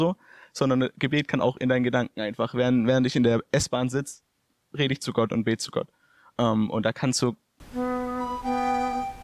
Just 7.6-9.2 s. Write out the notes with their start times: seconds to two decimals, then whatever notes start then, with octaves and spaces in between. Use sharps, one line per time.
7.73 B3
8.19 B5
8.43 B3 G5